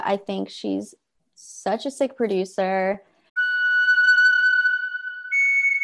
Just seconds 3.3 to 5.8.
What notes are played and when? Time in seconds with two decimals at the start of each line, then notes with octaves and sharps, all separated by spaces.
3.37 F#6
5.32 C#7